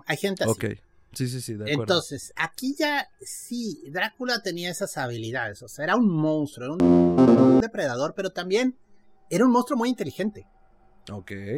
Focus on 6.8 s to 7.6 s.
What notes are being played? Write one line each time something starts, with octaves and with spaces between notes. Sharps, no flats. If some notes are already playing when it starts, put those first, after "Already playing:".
Already playing: F2
C3
A#2
C3